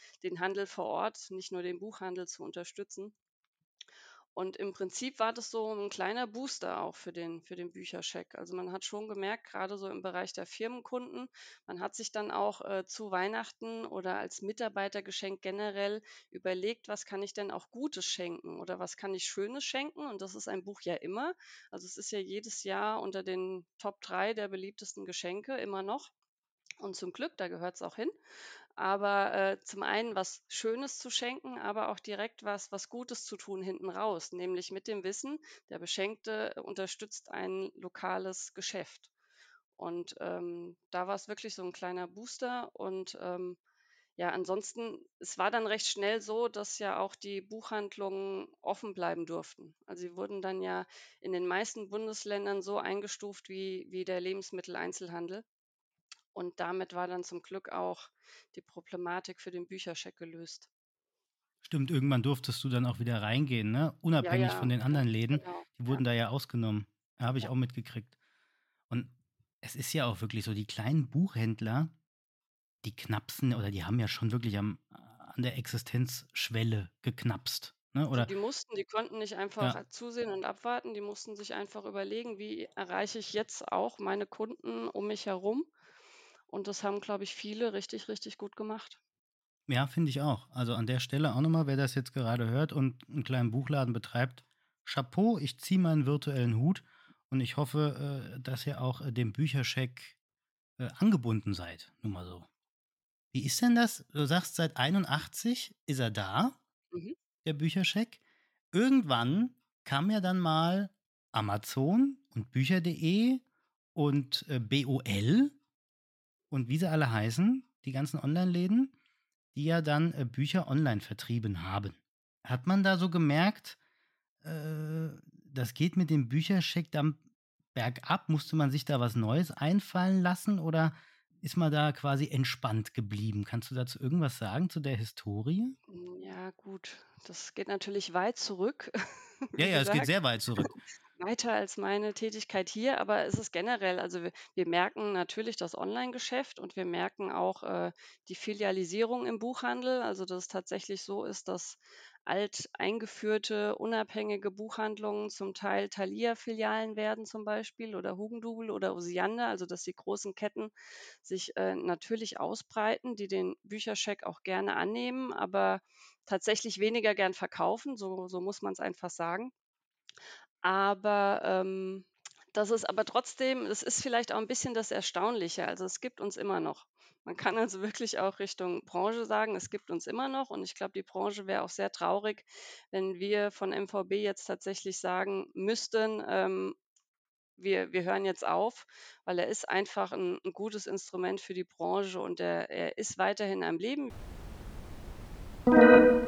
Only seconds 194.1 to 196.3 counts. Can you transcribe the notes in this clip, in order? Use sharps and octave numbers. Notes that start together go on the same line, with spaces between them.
A#3 B3 D#4 B4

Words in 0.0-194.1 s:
den Handel vor Ort, nicht nur den Buchhandel zu unterstützen. Und im Prinzip war das so ein kleiner Booster auch für den für den Bücherscheck. Also, man hat schon gemerkt, gerade so im Bereich der Firmenkunden, man hat sich dann auch, äh, zu Weihnachten oder als Mitarbeitergeschenk generell überlegt: „Was kann ich denn auch Gutes schenken oder was kann ich Schönes schenken?“ Und das ist ein Buch ja immer. Also, es ist ja jedes Jahr unter den Top 3 der beliebtesten Geschenke immer noch. Und zum Glück, da gehört es auch hin. Aber, äh, zum einen was Schönes zu schenken, aber auch direkt was was Gutes zu tun hinten raus, nämlich mit dem Wissen, der Beschenkte unterstützt ein lokales Geschäft. Und, ähm, da war es wirklich so ein kleiner Booster und, ähm, ja, ansonsten es war dann recht schnell so, dass ja auch die Buchhandlungen offen bleiben durften. Also, sie wurden dann ja in den meisten Bundesländern so eingestuft wie wie der Lebensmitteleinzelhandel. Und damit war dann zum Glück auch die Problematik für den Bücherscheck gelöst. Stimmt, irgendwann durftest du dann auch wieder reingehen, ne? Unabhängig Ja, ja, von den anderen Läden. genau, Die ja. wurden da ja ausgenommen. Habe ich Ja. auch mitgekriegt. Und es ist ja auch wirklich so, die kleinen Buchhändler, die knapsen oder die haben ja schon wirklich am, an der Existenzschwelle geknapst. Ne? Oder Die mussten die konnten nicht einfach ja, zusehen und abwarten. Die mussten sich einfach überlegen: „Wie erreiche ich jetzt auch meine Kunden um mich herum?“ Und das haben, glaube ich, viele richtig, richtig gut gemacht. ja finde ich auch. Also an der Stelle auch nochmal, wer das jetzt gerade hört und einen kleinen Buchladen betreibt, Chapeau, ich ziehe meinen virtuellen Hut und ich hoffe, äh, dass ihr auch äh, dem Bücherscheck äh, angebunden seid. Nur mal so. Wie ist denn das? Du sagst, seit 81 ist er da, Mhm. der Bücherscheck. Irgendwann kam ja dann mal Amazon und Bücher.de und BOL und wie sie alle heißen, die ganzen Online-Läden, die ja dann äh, Bücher online vertrieben haben. Hat man da so gemerkt, äh, das geht mit dem Bücherscheck dann bergab. Musste man sich da was Neues einfallen lassen oder ist man da quasi entspannt geblieben? Kannst du dazu irgendwas sagen zu der Historie? Ja, gut. Das geht natürlich weit zurück. Ja, ja, es geht sehr weit zurück weiter als meine Tätigkeit hier, aber es ist generell, also wir, wir merken natürlich das Online-Geschäft und wir merken auch äh, die Filialisierung im Buchhandel, also dass es tatsächlich so ist, dass alt eingeführte unabhängige Buchhandlungen zum Teil Thalia-Filialen werden zum Beispiel oder Hugendubel oder Osiander, also dass die großen Ketten sich äh, natürlich ausbreiten, die den Büchercheck auch gerne annehmen, aber tatsächlich weniger gern verkaufen, so, so muss man es einfach sagen. Aber ähm, das ist aber trotzdem, es ist vielleicht auch ein bisschen das Erstaunliche. Also es gibt uns immer noch. Man kann also wirklich auch Richtung Branche sagen, es gibt uns immer noch. Und ich glaube, die Branche wäre auch sehr traurig, wenn wir von MVB jetzt tatsächlich sagen müssten, ähm, wir, wir hören jetzt auf, weil er ist einfach ein, ein gutes Instrument für die Branche und er, er ist weiterhin am Leben.